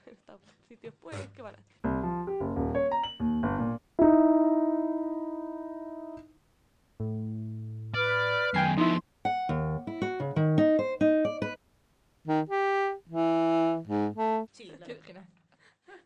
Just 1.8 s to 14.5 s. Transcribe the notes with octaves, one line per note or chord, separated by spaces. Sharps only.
C2
F3
G4
F#1
D#1
C#5
A#5
F#7
D#2
G1
A#2
D#4 E4
A2
B4 D5 F6
F#2 D#3 G5 G#5 C7
F3 B3 D#4 E4 C6
F#5
D#2
E4
F#4
C#3
D#3
D#4
C5
D#4
D5
B4
D#3
G4
E3
G#2
A3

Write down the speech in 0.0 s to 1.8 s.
En estos sitios, pues, ¿qué van a hacer?